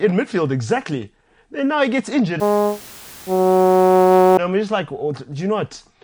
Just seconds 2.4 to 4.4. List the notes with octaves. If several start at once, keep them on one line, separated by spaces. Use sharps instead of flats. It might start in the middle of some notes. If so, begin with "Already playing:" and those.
Already playing: G#3
F#3